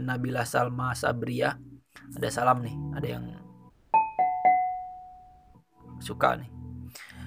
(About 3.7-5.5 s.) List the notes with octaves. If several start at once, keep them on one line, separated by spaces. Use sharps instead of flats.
A5
F#5
F#5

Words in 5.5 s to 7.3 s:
suka nih.